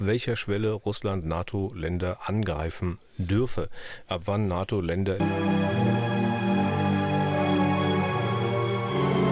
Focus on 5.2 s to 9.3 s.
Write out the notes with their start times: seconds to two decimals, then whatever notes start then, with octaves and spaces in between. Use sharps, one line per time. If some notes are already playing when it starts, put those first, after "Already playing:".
Already playing: G2 E3 G3 G#5
5.65 A#2 G3
6.45 G2 D3 G3
7.25 G2 D3 F#3 C#6
8.06 A#2 G3
8.86 D#2 C#3 F#3 A3 C6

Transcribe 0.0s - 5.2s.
welcher Schwelle Russland NATO-Länder angreifen dürfe, ab wann NATO-Länder